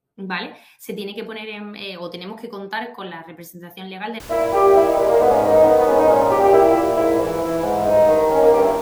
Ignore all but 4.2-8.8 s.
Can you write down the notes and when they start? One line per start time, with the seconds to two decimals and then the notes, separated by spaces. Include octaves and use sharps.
4.29 A#2 E4
4.51 A#2 G4
4.74 A#2 E4
4.85 D#4
4.95 A#2 G#3
5.07 A#3
5.18 G#2 B3
5.29 C#4
5.41 D#3 D#4
5.52 D#4
5.63 D#3 B3
5.77 B3
5.85 G#2 C#4
5.97 D#4
6.08 A#2 C#4
6.29 A#2 G4
6.40 G4
6.51 A#2 E4
6.74 A#2
6.96 G#2 E4
7.18 E3
7.40 E3
7.62 G#2
7.85 G2 D#4
8.07 D#3
8.29 D#3 C#4
8.41 A#3
8.51 G2 G4
8.62 E4